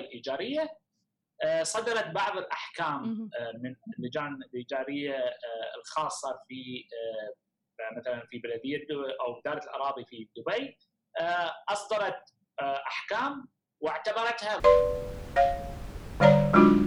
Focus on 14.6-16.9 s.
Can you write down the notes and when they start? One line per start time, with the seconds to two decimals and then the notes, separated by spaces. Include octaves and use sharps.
14.64 B4 D5 C6
15.36 C#5 F5
16.20 D3 G3 C#5 D5 A#5
16.53 F#3 G#3 D4 D#4 F4 F#4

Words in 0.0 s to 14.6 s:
الإيجارية آه، صدرت بعض الأحكام آه، من اللجان الإيجارية الخاصة في مثلا في بلدية أو إدارة الأراضي في دبي آه، أصدرت آه، أحكام واعتبرتها